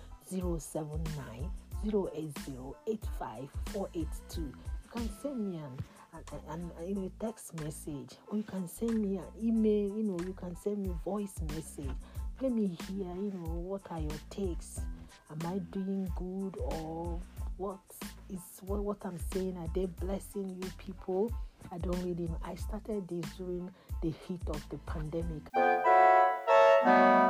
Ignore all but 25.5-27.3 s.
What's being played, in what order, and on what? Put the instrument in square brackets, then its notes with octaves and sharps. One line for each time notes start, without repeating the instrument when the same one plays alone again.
[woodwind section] F2 B3 G5
F4 F#4 A4 C#5 E5 B5
A#4 C#5 E5 A5 A#5
D#3 F#3 G3 A3 B3